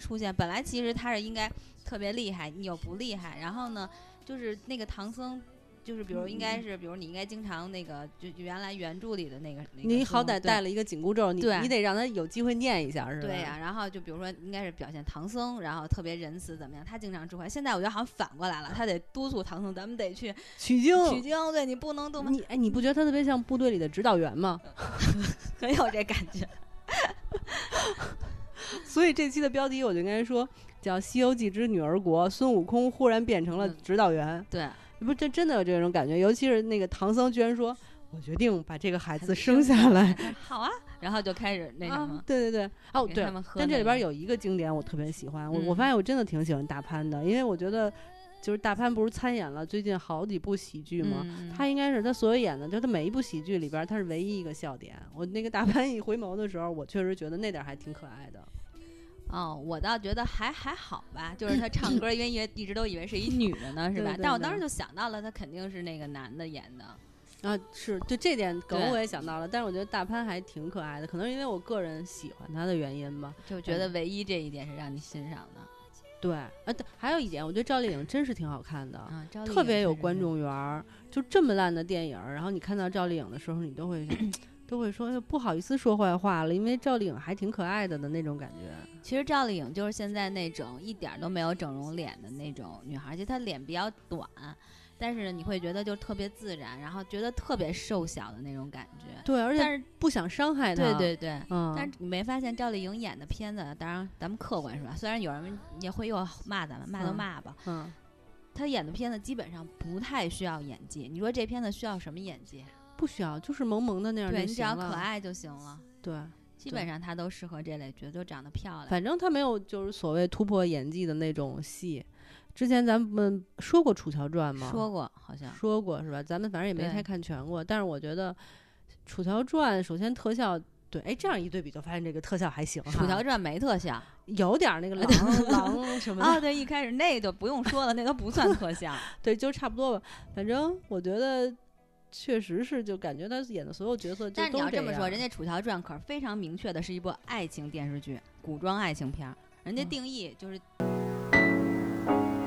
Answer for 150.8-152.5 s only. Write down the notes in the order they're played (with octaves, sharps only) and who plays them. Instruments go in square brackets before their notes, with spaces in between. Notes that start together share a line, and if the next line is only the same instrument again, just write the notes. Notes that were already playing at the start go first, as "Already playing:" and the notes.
Already playing: [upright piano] B2 F#3 B3 E4 G#4
[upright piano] A2 F#3 A3 C#4 [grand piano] B6
[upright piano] G#2 G#3 C#4 G#4 C#5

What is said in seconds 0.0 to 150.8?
出现本来其实他是应该特别厉害，你又不厉害。然后呢，就是那个唐僧，就是比如应该是，比如你应该经常那个，就原来原著里的那个。你好歹带了一个紧箍咒，你你得让他有机会念一下，是吧？对呀。然后就比如说，应该是表现唐僧，然后特别仁慈怎么样？他经常智慧。现在我觉得好像反过来了，他得督促唐僧，咱们得去取经。取经，对你不能动。你哎，你不觉得他特别像部队里的指导员吗？很有这感觉。所以这期的标题我就应该说叫《西游记之女儿国》，孙悟空忽然变成了指导员。对，不，这真的有这种感觉。尤其是那个唐僧，居然说：“我决定把这个孩子生下来。” 好啊，然后就开始那什么。对对对，哦对。但这里边有一个经典，我特别喜欢。我我发现我真的挺喜欢大潘的，因为我觉得。就是大潘不是参演了最近好几部喜剧吗？他应该是他所有演的，就他每一部喜剧里边，他是唯一一个笑点。我那个大潘一回眸的时候，我确实觉得那点还挺可爱的。哦，我倒觉得还还好吧，就是他唱歌， 因为一直都以为是一女的呢， 是吧？但我当时就想到了，他肯定是那个男的演的。啊，是，就这点梗我也想到了，但是我觉得大潘还挺可爱的，可能因为我个人喜欢他的原因吧，就觉得唯一这一点是让你欣赏的。对，呃，对，还有一点，我觉得赵丽颖真是挺好看的，啊，特别有观众缘儿。就这么烂的电影，然后你看到赵丽颖的时候，你都会都会说不好意思说坏话了，因为赵丽颖还挺可爱的的那种感觉。其实赵丽颖就是现在那种一点都没有整容脸的那种女孩，而且她脸比较短。但是你会觉得就特别自然，然后觉得特别瘦小的那种感觉。对，而且但是不想伤害他。对对对，嗯。但是你没发现赵丽颖演的片子，当然咱们客观是吧？虽然有人也会又骂咱们，骂就骂吧。嗯。她演的片子基本上不太需要演技。你说这片子需要什么演技？不需要，就是萌萌的那样对你只要可爱就行了。对。基本上她都适合这类角色，长得漂亮。反正她没有就是所谓突破演技的那种戏。之前咱们说过《楚乔传》吗？说过，好像说过是吧？咱们反正也没太看全过，但是我觉得《楚乔传》首先特效对，哎，这样一对比就发现这个特效还行。《楚乔传》没特效，有点那个 狼狼什么的啊。对，一开始那个就不用说了，那都不算特效。对，就差不多吧。反正我觉得确实是，就感觉他演的所有角色，但你要这么说，人家《楚乔传》可是非常明确的是一部爱情电视剧，古装爱情片儿，人家定义就是。